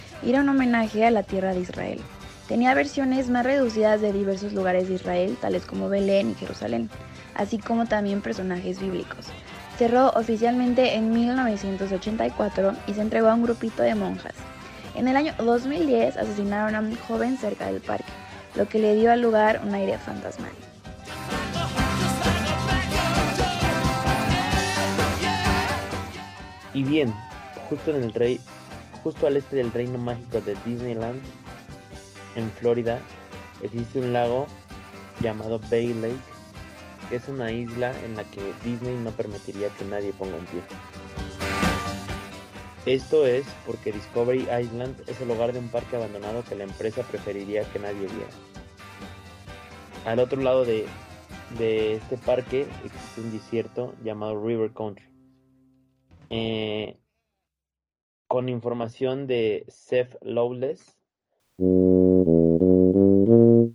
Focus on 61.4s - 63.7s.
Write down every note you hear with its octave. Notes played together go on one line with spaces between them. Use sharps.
F#2
E2
F#2
G2
A#2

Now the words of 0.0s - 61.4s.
y era un homenaje a la tierra de Israel. Tenía versiones más reducidas de diversos lugares de Israel, tales como Belén y Jerusalén, así como también personajes bíblicos. Cerró oficialmente en 1984 y se entregó a un grupito de monjas. En el año 2010 asesinaron a un joven cerca del parque, lo que le dio al lugar un aire fantasmal. Y bien, justo en el rey, justo al este del reino mágico de Disneyland, en Florida, existe un lago llamado Bay Lake, que es una isla en la que Disney no permitiría que nadie ponga un pie. Esto es porque Discovery Island es el hogar de un parque abandonado que la empresa preferiría que nadie viera. Al otro lado de, este parque existe un desierto llamado River Country. Eh, con información de Seth Lawless,